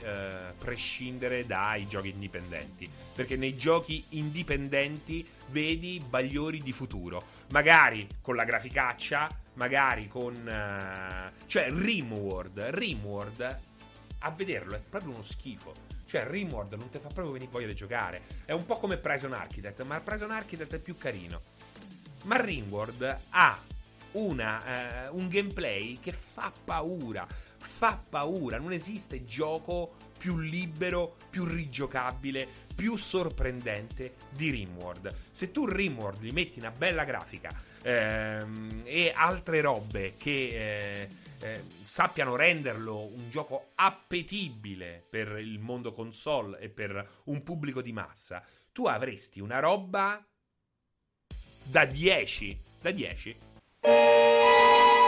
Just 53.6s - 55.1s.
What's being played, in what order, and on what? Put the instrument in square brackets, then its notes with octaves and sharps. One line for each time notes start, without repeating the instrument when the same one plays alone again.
[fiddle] A#3 G#4 [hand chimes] D5
[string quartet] B5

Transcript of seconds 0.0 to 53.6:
eh, prescindere dai giochi indipendenti. Perché nei giochi indipendenti vedi bagliori di futuro. Magari con la graficaccia, magari con... Uh, cioè Rimworld, Rimworld, a vederlo è proprio uno schifo. Cioè Rimworld non ti fa proprio venire voglia di giocare. È un po' come Prison Architect, ma Prison Architect è più carino. Ma Rimworld ha una, uh, un gameplay che fa paura. Fa paura. Non esiste gioco più libero, più rigiocabile, più sorprendente di Rimworld. Se tu Rimworld gli metti una bella grafica ehm, e altre robe che. Eh, eh, sappiano renderlo un gioco appetibile per il mondo console e per un pubblico di massa, tu avresti una roba da 10, da 10